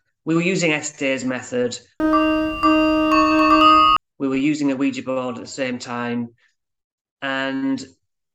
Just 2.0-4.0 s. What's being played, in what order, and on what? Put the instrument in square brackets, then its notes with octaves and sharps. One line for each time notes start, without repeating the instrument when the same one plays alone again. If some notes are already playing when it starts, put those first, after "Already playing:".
Already playing: [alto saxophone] D#4
[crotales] D6
[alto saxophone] D#4 [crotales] D6
[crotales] C#6
C#6
D6
D#6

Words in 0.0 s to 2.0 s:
We were using Estes method.